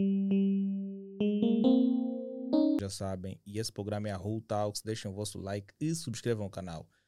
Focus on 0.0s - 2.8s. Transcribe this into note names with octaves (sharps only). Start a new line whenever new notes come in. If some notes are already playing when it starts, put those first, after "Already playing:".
Already playing: G3
G3
G#3
G#3 A#3
A#3 C4
C#4 D#4